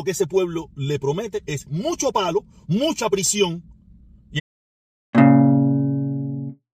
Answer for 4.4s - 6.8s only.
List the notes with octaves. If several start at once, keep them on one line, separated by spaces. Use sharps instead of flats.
A#2 C#3